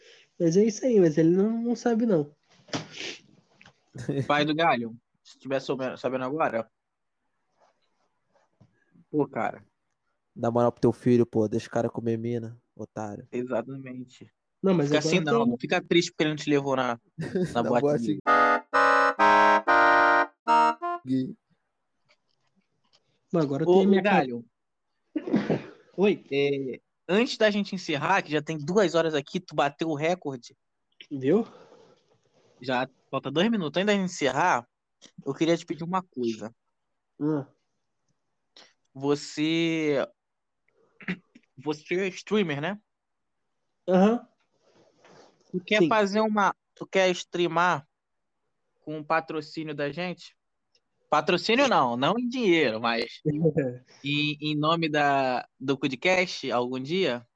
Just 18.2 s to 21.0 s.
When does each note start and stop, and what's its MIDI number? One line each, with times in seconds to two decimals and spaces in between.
18.27 18.56 59
18.27 18.56 62
18.27 18.56 68
18.27 18.56 75
18.27 18.56 77
18.27 18.56 81
18.74 19.09 61
18.74 19.09 71
18.74 19.09 72
18.74 19.09 74
18.74 19.09 75
18.74 19.09 88
19.19 19.56 56
19.19 19.56 63
19.19 19.56 73
19.19 19.56 76
19.19 19.56 79
19.19 19.56 87
19.68 20.22 62
19.68 20.22 65
19.68 20.22 70
19.68 20.22 75
19.68 20.22 79
20.48 20.69 58
20.48 20.69 63
20.48 20.69 88
20.48 20.69 89
20.82 20.95 65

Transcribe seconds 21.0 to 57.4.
gay. Não, agora Ô, tem minha. Galho, Oi, é, antes da gente encerrar, que já tem duas horas aqui, tu bateu o recorde. viu? Já falta dois minutos. Antes da gente encerrar, eu queria te pedir uma coisa. Ah, Você. Você é streamer, né? Aham. Tu quer Sim. fazer uma. Tu quer streamar com o patrocínio da gente? Patrocínio não, não em dinheiro, mas em, em nome da, do podcast algum dia?